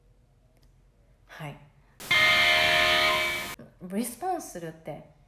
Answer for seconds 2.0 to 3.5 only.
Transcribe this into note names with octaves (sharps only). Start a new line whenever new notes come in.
F4 D#5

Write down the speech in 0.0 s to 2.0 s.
はい。